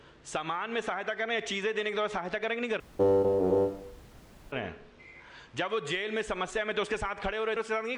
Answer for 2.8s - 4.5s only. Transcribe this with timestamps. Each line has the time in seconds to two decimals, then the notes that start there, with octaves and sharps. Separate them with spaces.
2.99 G2
3.24 G2
3.39 F#2
3.50 G2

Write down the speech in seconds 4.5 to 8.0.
रहे हैं? जब वो जेल में समस्या में तो उसके साथ खड़े हो रहे उसके साथ नहीं